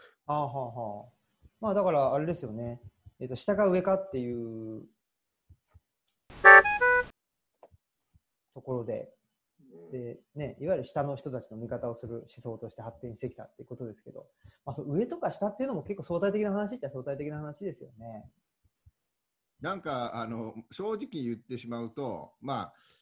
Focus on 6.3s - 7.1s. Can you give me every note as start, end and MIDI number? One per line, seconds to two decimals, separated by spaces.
6.45 6.59 67
6.45 6.59 69
6.45 6.59 73
6.45 6.59 74
6.65 6.77 80
6.81 7.00 71